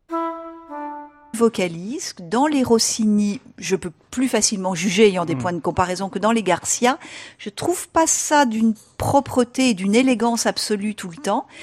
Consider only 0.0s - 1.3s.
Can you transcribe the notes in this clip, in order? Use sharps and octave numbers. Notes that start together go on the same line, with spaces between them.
E4
D4